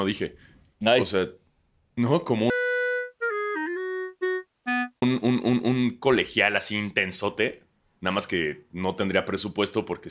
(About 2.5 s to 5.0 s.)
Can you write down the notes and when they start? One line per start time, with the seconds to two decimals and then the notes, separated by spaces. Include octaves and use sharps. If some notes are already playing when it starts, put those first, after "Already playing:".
Already playing: B4
3.22 A#4
3.31 G#4
3.56 D#4
3.67 F4
3.76 F#4
4.22 F#4
4.67 B3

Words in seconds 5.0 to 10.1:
un, un- un- un colegial así intensote. Nada más que no tendría presupuesto porque